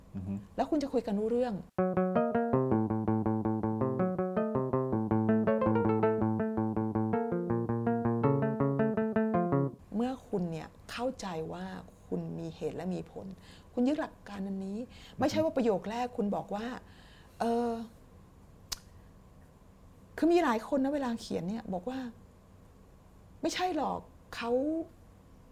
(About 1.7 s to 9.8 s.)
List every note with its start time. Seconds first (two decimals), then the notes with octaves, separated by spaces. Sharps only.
1.78 F#3
1.97 F#3
2.16 A#3 D#5
2.35 A#3
2.53 C3
2.71 A2
2.90 A2
3.08 A2
3.26 A2
3.45 A2
3.63 A2
3.81 C3
3.99 F#3
4.19 F#3
4.37 A3 D#5
4.55 C3
4.73 C3
4.93 A2
5.11 A2
5.29 A3
5.47 A3 C#5
5.61 C5
5.66 A2
5.75 A#4
5.85 A2 A4
6.03 A3 A4
6.22 A2
6.40 A3
6.57 A2
6.76 A2
6.95 A2
7.13 A#3 A4
7.32 F3
7.50 A#2
7.69 A#2
7.87 A#3
8.05 A#2
8.23 C#3 A4
8.42 A3
8.60 C#3
8.79 A3
8.97 A3
9.16 A3
9.34 F3 F4
9.52 C#3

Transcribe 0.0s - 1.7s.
อือฮึแล้วคุณจะคุยกันรู้เรื่อง